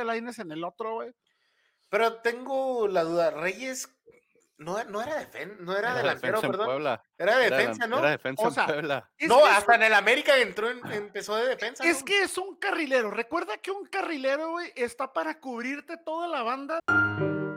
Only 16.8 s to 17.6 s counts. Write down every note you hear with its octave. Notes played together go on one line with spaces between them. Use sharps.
G#2 F6
D#3 G3